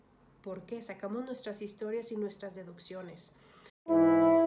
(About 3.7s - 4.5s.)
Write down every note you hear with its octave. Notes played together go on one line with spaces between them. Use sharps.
G#2 E3 E4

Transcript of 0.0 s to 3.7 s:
¿por qué? Sacamos nuestras historias y nuestras deducciones.